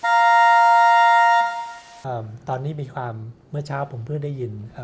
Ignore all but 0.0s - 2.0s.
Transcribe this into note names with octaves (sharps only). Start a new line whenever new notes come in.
F5 A#5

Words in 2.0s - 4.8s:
ตอนนี้มีความเมื่อเช้าผมเพิ่งได้ยิน